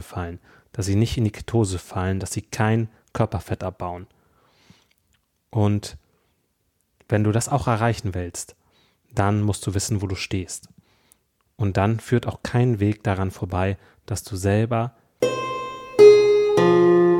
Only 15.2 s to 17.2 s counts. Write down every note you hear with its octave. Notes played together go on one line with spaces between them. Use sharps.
C5
G#4
F3